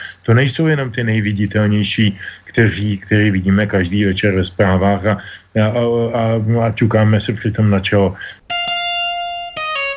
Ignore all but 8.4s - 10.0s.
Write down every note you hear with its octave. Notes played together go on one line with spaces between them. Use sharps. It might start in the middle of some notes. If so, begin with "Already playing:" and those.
F5
F5
D#5
C#5